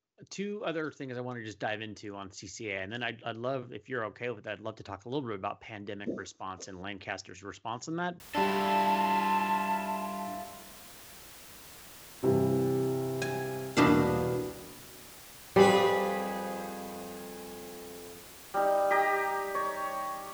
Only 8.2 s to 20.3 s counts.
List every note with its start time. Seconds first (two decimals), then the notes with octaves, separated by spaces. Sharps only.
8.35 G3 D4 E4 F4 A4 A5
12.23 G2 C3 E3
13.22 G#5
13.77 E1 C2 B2 A#3 D4 F5
15.56 F2 G3 G#4 B4
18.54 G3 D#4
18.91 G4 D#5 A#5
19.55 C#5